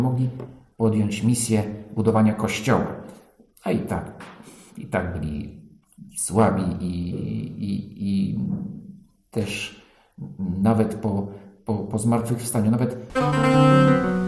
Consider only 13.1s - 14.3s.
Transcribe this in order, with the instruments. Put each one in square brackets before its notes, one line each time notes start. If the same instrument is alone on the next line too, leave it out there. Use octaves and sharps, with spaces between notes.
[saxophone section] C4
[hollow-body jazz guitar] D3 [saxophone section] B3
[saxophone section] C4
[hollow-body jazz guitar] A#3
[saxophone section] C4
[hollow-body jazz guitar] D3
F#3
B3
F#3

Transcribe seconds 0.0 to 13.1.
mogli podjąć misję budowania kościoła. A i tak, i tak byli słabi i, i, i też nawet po, po, po zmartwychwstaniu, nawet